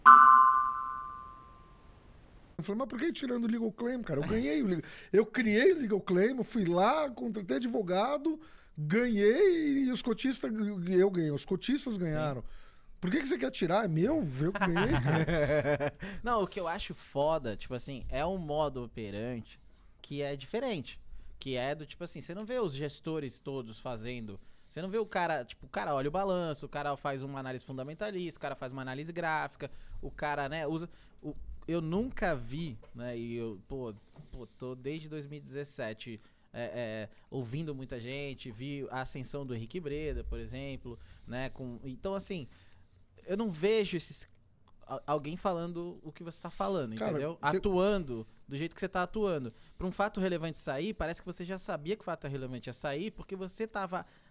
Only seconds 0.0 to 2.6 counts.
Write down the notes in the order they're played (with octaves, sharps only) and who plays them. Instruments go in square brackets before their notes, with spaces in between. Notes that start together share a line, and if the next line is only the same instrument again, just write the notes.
[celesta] C6 D6 E6 F#6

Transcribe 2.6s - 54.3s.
Eu falei, mas por que tirando o legal claim, cara? Eu ganhei o legal. Eu criei o legal claim, eu fui lá, contratei advogado, ganhei e os cotistas. Eu ganhei, os cotistas ganharam. Por que, que você quer tirar? É meu? Eu ganhei. Não, o que eu acho foda, tipo assim, é um modo operante que é diferente. Que é do tipo assim, você não vê os gestores todos fazendo. Você não vê o cara, tipo, o cara olha o balanço, o cara faz uma análise fundamentalista, o cara faz uma análise gráfica, o cara, né, usa. o- eu nunca vi, né, e eu, pô, pô, tô desde 2017 é, é, ouvindo muita gente, vi a ascensão do Henrique Breda, por exemplo, né? Com, então, assim, eu não vejo esses alguém falando o que você tá falando, Cara, entendeu? Atuando do jeito que você tá atuando. Pra um fato relevante sair, parece que você já sabia que o fato relevante ia sair, porque você tava